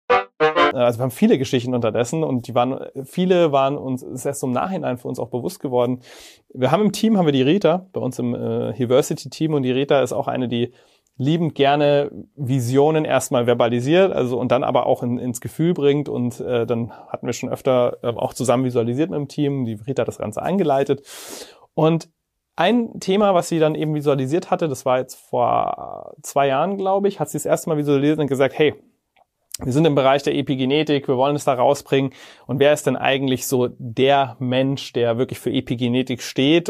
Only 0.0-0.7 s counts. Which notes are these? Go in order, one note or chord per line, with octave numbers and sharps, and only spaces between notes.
G3 B3
D#3
D3 F3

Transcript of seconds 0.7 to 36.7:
Also wir haben viele Geschichten unterdessen und die waren, viele waren uns, ist erst im Nachhinein für uns auch bewusst geworden. Wir haben im Team, haben wir die Rita, bei uns im äh, University-Team und die Rita ist auch eine, die liebend gerne Visionen erstmal verbalisiert, also und dann aber auch in, ins Gefühl bringt. Und äh, dann hatten wir schon öfter äh, auch zusammen visualisiert mit dem Team. Die Rita hat das Ganze eingeleitet. Und ein Thema, was sie dann eben visualisiert hatte, das war jetzt vor zwei Jahren, glaube ich, hat sie das erste Mal visualisiert und gesagt, hey, wir sind im Bereich der Epigenetik, wir wollen es da rausbringen. Und wer ist denn eigentlich so der Mensch, der wirklich für Epigenetik steht?